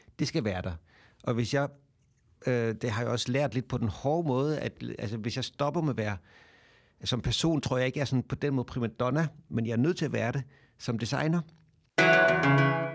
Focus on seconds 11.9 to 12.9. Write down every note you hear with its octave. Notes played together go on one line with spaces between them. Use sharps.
E3 F#3
E2
E2
C#3
E3